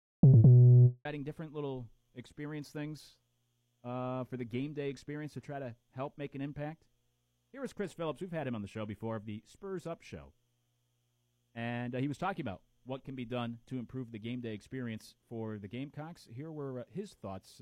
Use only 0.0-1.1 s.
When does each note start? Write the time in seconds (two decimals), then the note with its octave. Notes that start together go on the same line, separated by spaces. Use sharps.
0.23 C3
0.34 A2
0.44 B2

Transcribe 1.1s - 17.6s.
adding different little experience things uh, for the game day experience to try to help make an impact. Here is Chris Phillips. We've had him on the show before of the Spurs Up Show. And uh, he was talking about what can be done to improve the game day experience for the Gamecocks. Here were uh, his thoughts